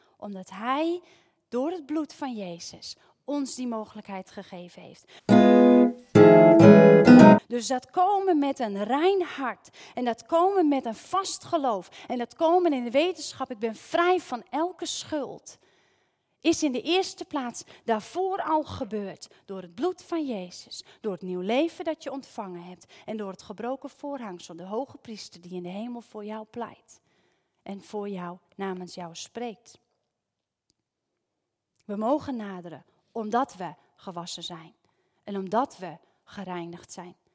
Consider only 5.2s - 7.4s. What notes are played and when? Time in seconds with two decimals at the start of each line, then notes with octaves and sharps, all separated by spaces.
5.29 G#3 B3 F4
6.15 D#3 F3 A3 E4 G#4
6.59 E3 G3 G#3 C#4 G#4 B4
7.05 D#3 F3 B3
7.19 F#2 C3 F#3 G#3 D#4 B4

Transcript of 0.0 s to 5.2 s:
Omdat Hij door het bloed van Jezus ons die mogelijkheid gegeven heeft.